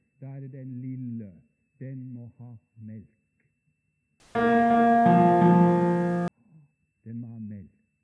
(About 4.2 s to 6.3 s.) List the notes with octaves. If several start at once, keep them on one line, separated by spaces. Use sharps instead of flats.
A#3
A#3
F3
F3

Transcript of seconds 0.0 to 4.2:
Da er det den lille. Den må ha melk.